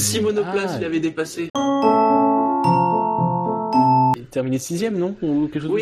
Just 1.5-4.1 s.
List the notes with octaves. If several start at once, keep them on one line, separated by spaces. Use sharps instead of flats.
C#4 C#6
A3 A5
C#4
F4
F3 A#5
A3
F3
A3
C3 A5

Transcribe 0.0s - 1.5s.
Six monoplaces, Ah, il avait dépassé.